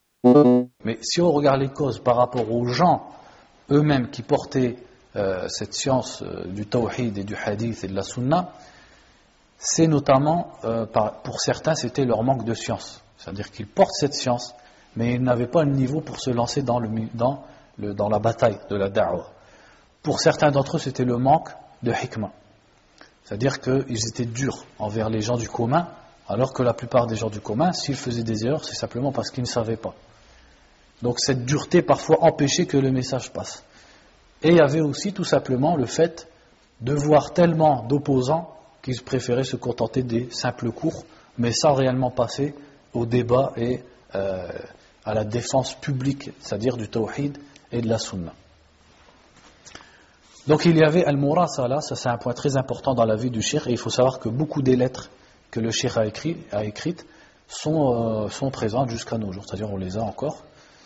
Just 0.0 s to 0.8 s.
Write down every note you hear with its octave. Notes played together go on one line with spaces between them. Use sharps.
B2
D3
B2